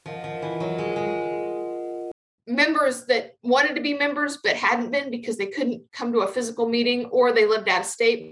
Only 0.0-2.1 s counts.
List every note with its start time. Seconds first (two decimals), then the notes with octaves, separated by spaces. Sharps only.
0.06 F3 F4 A#4 D#5 F#5
0.24 F3
0.42 E3
0.60 F#3 F4 A#4 D#5 F#5
0.78 G#3
0.96 G#3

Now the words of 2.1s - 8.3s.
members that wanted to be members but hadn't been because they couldn't come to a physical meeting or they lived out of state.